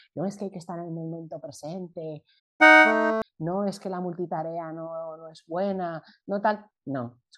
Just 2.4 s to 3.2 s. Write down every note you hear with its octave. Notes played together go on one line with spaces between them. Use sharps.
D#4 F#5
A3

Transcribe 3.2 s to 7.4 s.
no es que la multitarea no, no es buena, no tal. No,